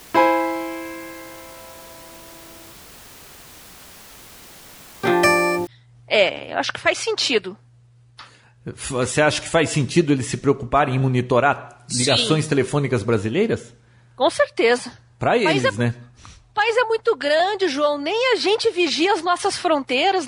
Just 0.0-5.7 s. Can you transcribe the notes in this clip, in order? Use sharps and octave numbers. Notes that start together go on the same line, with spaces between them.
E4 C5 G#5 B5
F3 D4 G4
D5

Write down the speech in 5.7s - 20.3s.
É, eu acho que faz sentido. Você acha que faz sentido eles se preocuparem em monitorar ligações Sim. telefônicas brasileiras? Com certeza. Para eles, é, né? O país é muito grande, João. Nem a gente vigia as nossas fronteiras,